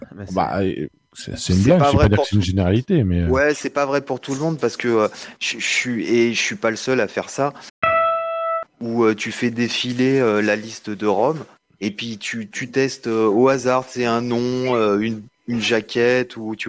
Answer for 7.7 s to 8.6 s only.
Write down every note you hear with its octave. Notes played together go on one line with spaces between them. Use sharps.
E5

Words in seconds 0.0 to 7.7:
Bah, c'est une blague, pas je vrai pas dire que c'est une généralité, mais. euh, Ouais, c'est pas vrai pour tout le monde parce que euh, je je suis et je suis pas le seul à faire ça.